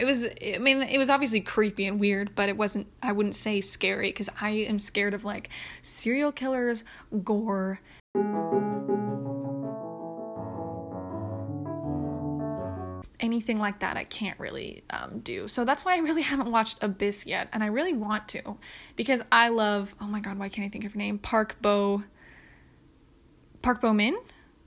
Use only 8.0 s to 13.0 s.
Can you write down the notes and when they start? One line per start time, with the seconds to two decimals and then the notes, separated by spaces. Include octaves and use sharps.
8.15 G#3
8.33 E3
8.52 C#3 G#3
8.70 C#3
8.88 B2 G#3
9.07 C#3
9.25 C#3
9.44 C#3
9.63 A3
9.80 E3
9.99 E3
10.17 A3
10.36 F#2 A2
10.54 E3
10.73 F#2
10.91 F#2
11.10 G#2 E4
11.28 C#4
11.47 D3
11.65 E4
11.83 E2 D3
12.02 A3
12.21 D3
12.39 A3
12.57 F#2 F#3
12.76 F#4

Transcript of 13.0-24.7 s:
anything like that. I can't really um, do. So that's why I really haven't watched Abyss yet and I really want to because I love Oh my god, why can't I think of her name? Park Bo Park Bo Min?